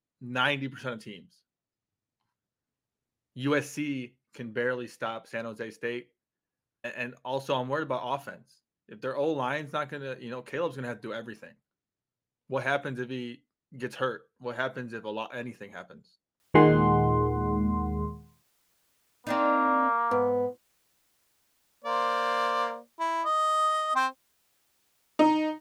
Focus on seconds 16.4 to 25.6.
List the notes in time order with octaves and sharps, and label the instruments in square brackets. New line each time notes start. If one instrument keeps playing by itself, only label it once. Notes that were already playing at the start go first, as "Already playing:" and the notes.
[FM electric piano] D#2 A#2 D#3 G#3 F#5 C6
[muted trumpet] A#3 [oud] C4 D4 D#4
[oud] G#2 [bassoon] B3
[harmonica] A#3 C5 D5
E4
D#5
C4 C5 G5
[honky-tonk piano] D#4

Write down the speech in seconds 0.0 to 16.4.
90% of teams. USC can barely stop San Jose State. and also I'm worried about offense. If their O line's not gonna, you know, Caleb's gonna have to do everything. What happens if he gets hurt? What happens if a lot anything happens